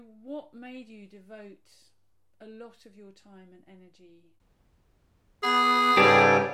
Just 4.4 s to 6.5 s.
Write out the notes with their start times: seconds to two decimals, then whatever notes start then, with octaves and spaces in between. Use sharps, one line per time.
5.43 B3 G#4
5.97 G#2 C#3 G3 G4 A4 B4 G5 G#5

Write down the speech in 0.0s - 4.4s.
what made you devote a lot of your time and energy